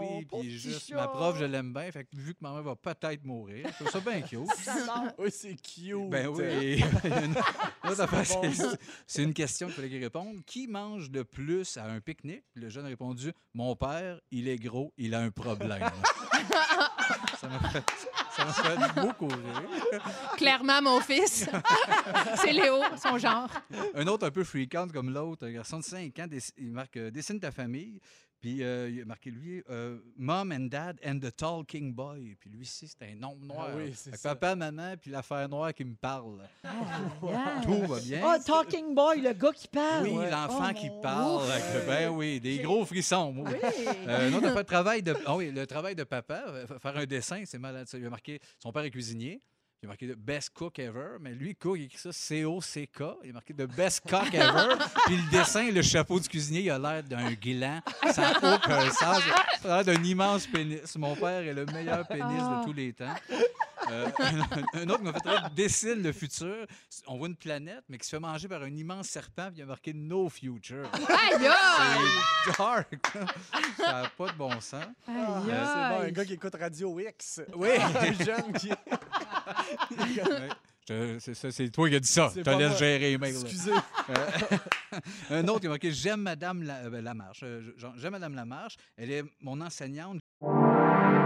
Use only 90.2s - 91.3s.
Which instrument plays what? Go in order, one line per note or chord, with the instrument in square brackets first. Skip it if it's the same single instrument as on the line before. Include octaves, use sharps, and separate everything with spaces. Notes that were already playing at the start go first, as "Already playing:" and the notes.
[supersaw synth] D3 E3 G3 A#3